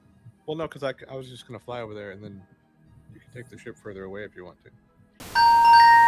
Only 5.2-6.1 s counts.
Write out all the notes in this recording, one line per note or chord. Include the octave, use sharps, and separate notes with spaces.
A#5 G6
A#5
G6
A#6